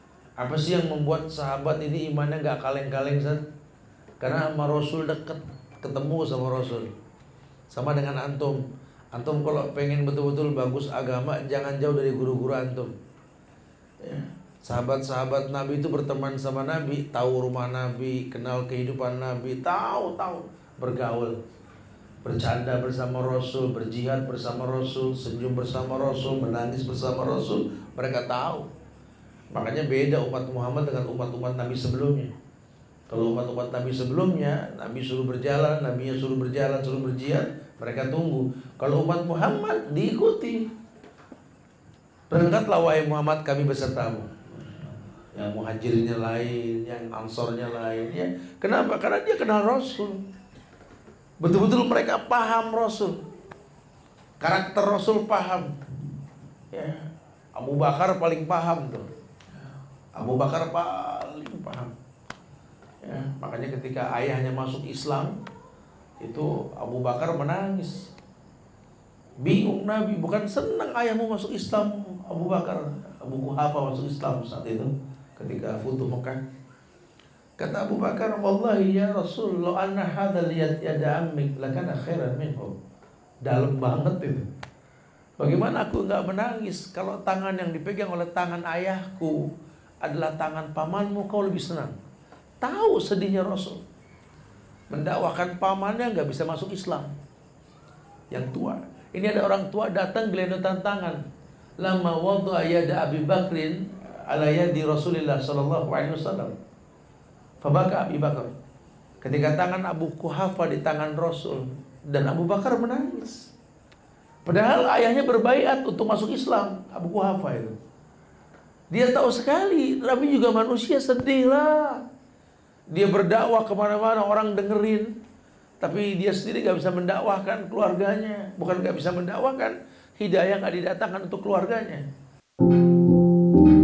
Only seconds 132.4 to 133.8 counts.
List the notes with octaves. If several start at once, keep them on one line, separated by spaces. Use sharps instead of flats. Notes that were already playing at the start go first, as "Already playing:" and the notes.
C3 F3 C4
C3 F3 C4
D#2 D#3 G3 D4 G4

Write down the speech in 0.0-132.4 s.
apa sih yang membuat sahabat ini imannya nggak kaleng-kaleng San? Karena sama Rasul deket, ketemu sama Rasul. Sama dengan antum. Antum kalau pengen betul-betul bagus agama, jangan jauh dari guru-guru antum. Ya. Sahabat-sahabat Nabi itu berteman sama Nabi, tahu rumah Nabi, kenal kehidupan Nabi, tahu tahu bergaul, bercanda bersama Rasul, berjihad bersama Rasul, senyum bersama Rasul, menangis bersama Rasul, mereka tahu. Makanya beda umat Muhammad dengan umat-umat Nabi sebelumnya. Kalau umat-umat Nabi sebelumnya, Nabi suruh berjalan, Nabi suruh berjalan, suruh berjihad, mereka tunggu. Kalau umat Muhammad diikuti. Berangkatlah wahai Muhammad kami besertamu. Yang muhajirnya lain, yang ansornya lain. Ya. Kenapa? Karena dia kenal Rasul. Betul-betul mereka paham Rasul. Karakter Rasul paham. Ya. Abu Bakar paling paham tuh. Abu Bakar paling paham. Ya, makanya ketika ayahnya masuk Islam, itu Abu Bakar menangis. Bingung Nabi, bukan senang ayahmu masuk Islam, Abu Bakar. Abu Kuhafa masuk Islam saat itu ketika Futuh Mekah. Kata Abu Bakar, "Wallahi ya Rasul, lo anna hadal yad yada ammik lakana khairan minhu." Dalam banget itu. Bagaimana aku nggak menangis kalau tangan yang dipegang oleh tangan ayahku adalah tangan pamanmu kau lebih senang. Tahu sedihnya Rasul. Mendakwakan pamannya nggak bisa masuk Islam. Yang tua. Ini ada orang tua datang gelendotan tangan. Lama waktu ayada Abi Bakrin ala yadi Rasulullah sallallahu alaihi wasallam. Fabaka Abi Bakar. Ketika tangan Abu Kuhafa di tangan Rasul dan Abu Bakar menangis. Padahal ayahnya berbaiat untuk masuk Islam, Abu Kuhafa itu. Dia tahu sekali, Nabi juga manusia sedih lah. Dia berdakwah ke mana-mana, orang dengerin. tapi dia sendiri nggak bisa mendakwahkan keluarganya, bukan nggak bisa mendakwahkan, hidayah nggak didatangkan untuk keluarganya.